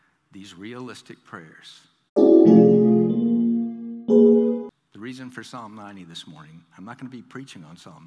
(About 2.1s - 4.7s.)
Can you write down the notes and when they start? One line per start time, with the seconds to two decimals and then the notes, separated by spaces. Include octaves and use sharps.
2.16 C4 C#4 E4 F#4 G#4 D5
2.45 C3 F3 A3 F4 G#4
3.10 A#3
4.08 A#3 G#4 B4